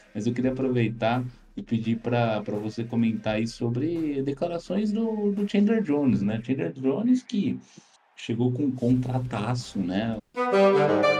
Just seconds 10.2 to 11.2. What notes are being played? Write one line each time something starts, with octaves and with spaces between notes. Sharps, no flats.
B3
G3
D3
G#2
D5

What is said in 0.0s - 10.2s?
Mas eu queria aproveitar e pedir para você comentar aí sobre declarações do, do Chandler Jones, né? Chandler Jones que chegou com um contrataço, né?